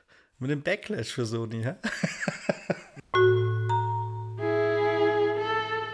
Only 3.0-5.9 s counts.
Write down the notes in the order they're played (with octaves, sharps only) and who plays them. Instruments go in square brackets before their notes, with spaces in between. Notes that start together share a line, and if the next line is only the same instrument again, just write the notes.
[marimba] A2 F#4
A#5
[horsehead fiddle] E4 G#4
A4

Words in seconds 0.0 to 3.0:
mit dem Backlash für Sony. Ja?